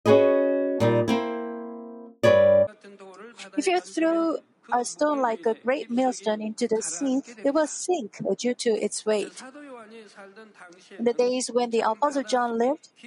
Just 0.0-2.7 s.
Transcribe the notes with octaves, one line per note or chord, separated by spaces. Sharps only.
C#4 F#4 G#4 B4 D#5
A#2 G3 D#4
A#3 C4 E4
G2 G3 B4 C#5 D5